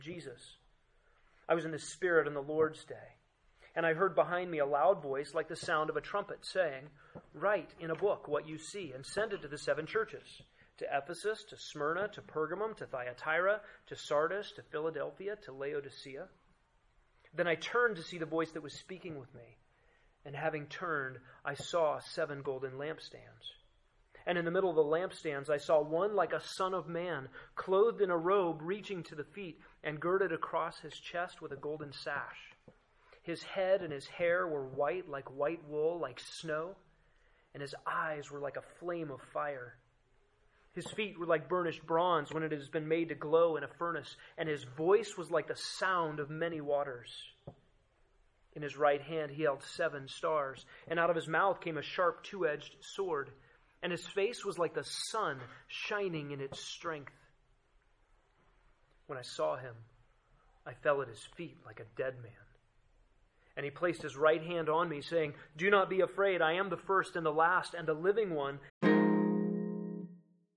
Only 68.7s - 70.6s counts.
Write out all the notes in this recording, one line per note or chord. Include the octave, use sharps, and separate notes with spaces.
F3 G#3 D#4 A#4